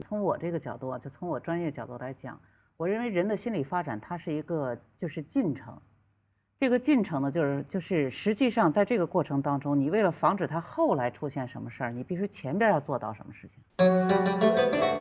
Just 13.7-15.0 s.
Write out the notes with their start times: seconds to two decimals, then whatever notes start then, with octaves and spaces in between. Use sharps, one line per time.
13.79 F#3 F#4
14.10 G3
14.26 G3
14.41 A3 G4
14.49 B4
14.53 C5
14.57 B3
14.73 D4
14.76 E5
14.82 F#4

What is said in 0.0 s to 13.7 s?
从我这个角度啊，就从我专业角度来讲，我认为人的心理发展它是一个就是进程。这个进程呢，就是就是实际上在这个过程当中，你为了防止他后来出现什么事儿，你必须前边要做到什么事情。